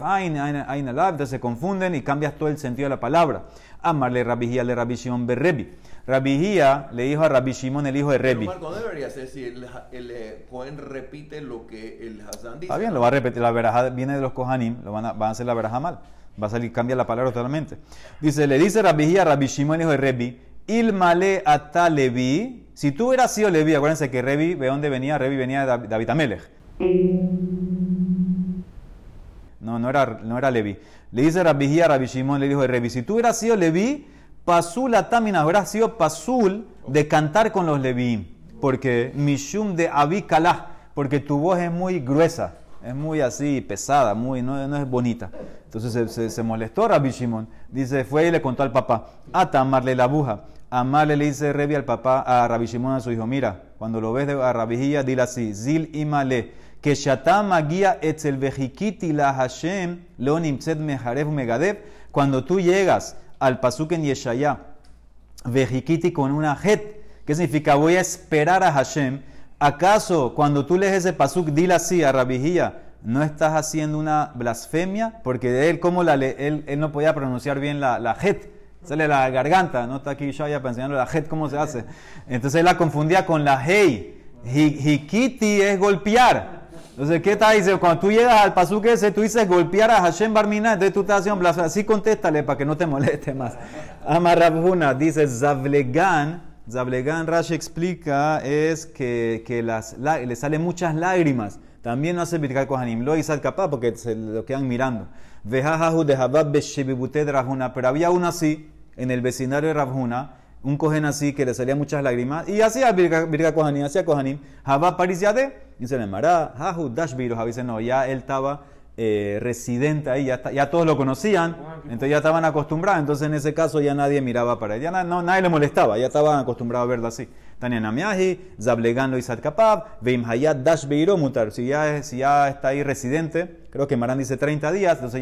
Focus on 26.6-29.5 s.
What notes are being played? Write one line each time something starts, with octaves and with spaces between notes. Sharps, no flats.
F3 F#3